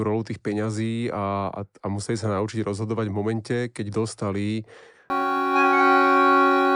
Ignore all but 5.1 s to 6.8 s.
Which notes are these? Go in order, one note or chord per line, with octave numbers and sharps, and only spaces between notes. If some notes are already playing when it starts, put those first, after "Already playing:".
Already playing: C#4 F#4 G5
G#5
G5
F#5
G5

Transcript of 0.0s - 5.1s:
rolu tých peňazí a, a, a museli sa naučiť rozhodovať v momente, keď dostali